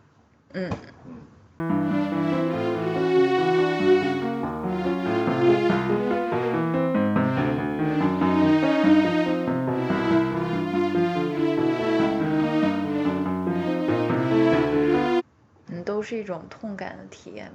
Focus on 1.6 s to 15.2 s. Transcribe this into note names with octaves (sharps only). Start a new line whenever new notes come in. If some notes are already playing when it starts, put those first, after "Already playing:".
Already playing: E3
G2
D4
G2
E3 E4
C4
F4
A2
E3 F#4
C#4
C#3
E3
D4
G2
C#3
A#3
D#2
F#3 F4
C#4
F4
A2
C3 F4
G#3
C2
G#3 B3
F4
A#3
B2
E3
C4
G#2
C3 C4
D2
D2
D#3 D4
F#2
D#4
F#2
D#3
C#4
G2
F3
C4
C3
B2 E4
C2
C2
E3 F4
G2
F4
G2
F3 F4
D3
E4
D3
B2 E4
A3
C#2
D#3 D#4
A#3
G2
D3 D4
F#2
F#2
F3 D#4
C4
D#4
A#2
C3 E4
A3
D2
D3 F4
B3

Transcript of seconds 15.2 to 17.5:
嗯，都是一种痛感的体验。